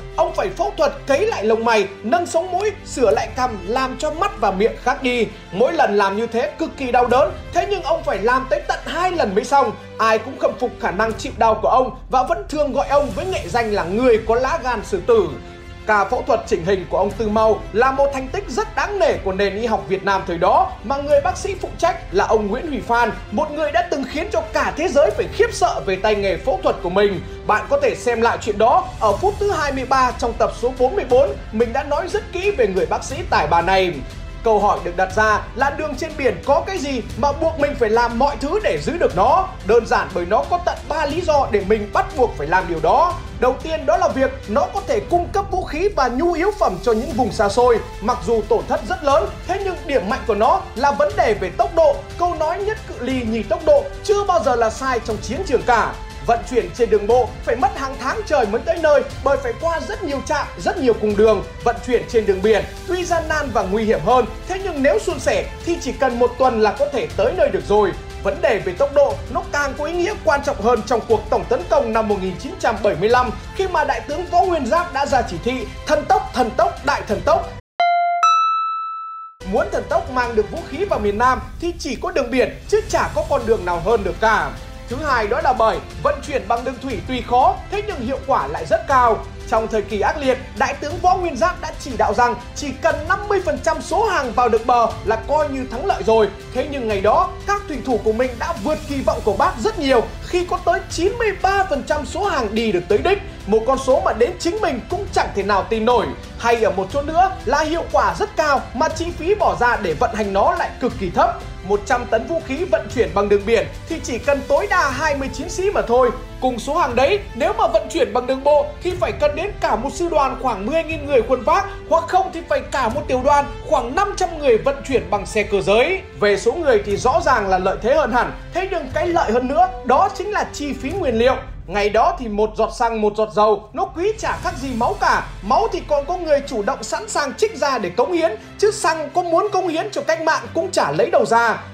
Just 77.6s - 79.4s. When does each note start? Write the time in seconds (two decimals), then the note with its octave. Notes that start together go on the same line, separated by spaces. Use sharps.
77.80 F5
78.23 E6